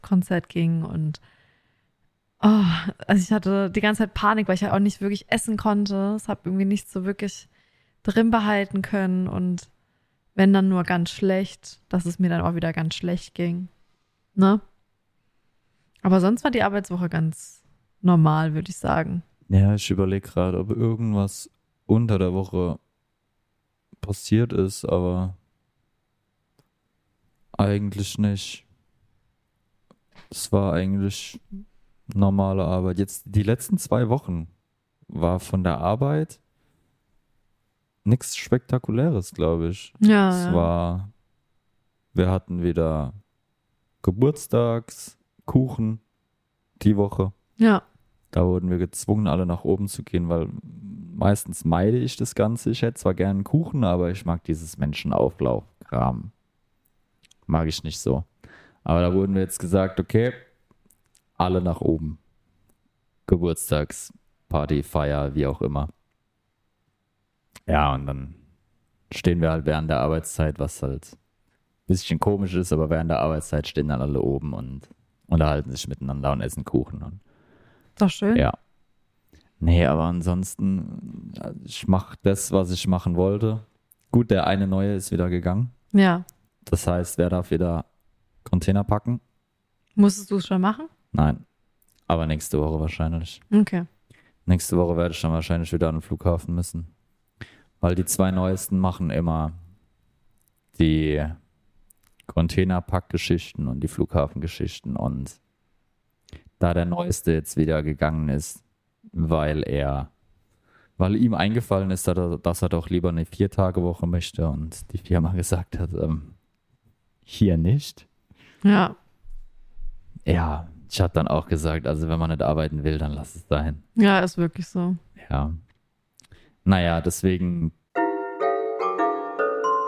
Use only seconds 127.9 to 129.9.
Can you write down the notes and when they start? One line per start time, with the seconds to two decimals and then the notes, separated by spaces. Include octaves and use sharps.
127.95 D#4 E4 G4 B4 F5
128.40 G4 A4 C#5 E5 F5 G5
128.79 F#4 A#4 G5 A5 C#6 D6
128.98 D4 E4 G#4 B4 F5 D6
129.39 C#4 A4 B4 C#5 D#5
129.64 C6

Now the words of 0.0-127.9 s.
Konzert ging und Oh, also ich hatte die ganze Zeit Panik, weil ich ja auch nicht wirklich essen konnte. Es habe irgendwie nicht so wirklich drin behalten können und wenn dann nur ganz schlecht, dass es mir dann auch wieder ganz schlecht ging. Ne? Aber sonst war die Arbeitswoche ganz normal, würde ich sagen. Ja, ich überlege gerade, ob irgendwas unter der Woche passiert ist, aber eigentlich nicht. Es war eigentlich normale Arbeit. Jetzt die letzten zwei Wochen war von der Arbeit nichts Spektakuläres, glaube ich. Ja. Es war, wir hatten wieder Geburtstagskuchen die Woche. ja. Da wurden wir gezwungen, alle nach oben zu gehen, weil meistens meide ich das Ganze. Ich hätte zwar gerne einen Kuchen, aber ich mag dieses Menschenauflaufkram. Mag ich nicht so. Aber da wurden wir jetzt gesagt, okay, alle nach oben. Geburtstagsparty, Feier, wie auch immer. Ja, und dann stehen wir halt während der Arbeitszeit, was halt ein bisschen komisch ist, aber während der Arbeitszeit stehen dann alle oben und unterhalten sich miteinander und essen Kuchen. Und Doch schön. ja. Nee, aber ansonsten, ich mache das, was ich machen wollte. Gut, der eine neue ist wieder gegangen. Ja. Das heißt, wer darf wieder Container packen? Musstest du es schon machen? Nein. Aber nächste Woche wahrscheinlich. Okay. Nächste Woche werde ich dann wahrscheinlich wieder an den Flughafen müssen. Weil die zwei neuesten machen immer die Containerpackgeschichten und die Flughafengeschichten. Und da der neueste jetzt wieder gegangen ist, weil er, weil ihm eingefallen ist, dass er, dass er doch lieber eine Vier-Tage-Woche möchte und die Firma gesagt hat, ähm, hier nicht. Ja. Ja, ich habe dann auch gesagt, also wenn man nicht arbeiten will, dann lass es sein. Ja, ist wirklich so. Ja. Naja, deswegen